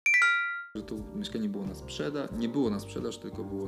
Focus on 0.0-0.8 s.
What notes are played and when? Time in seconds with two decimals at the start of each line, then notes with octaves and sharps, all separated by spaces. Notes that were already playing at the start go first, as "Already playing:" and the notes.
0.06 D7
0.14 B6
0.22 F6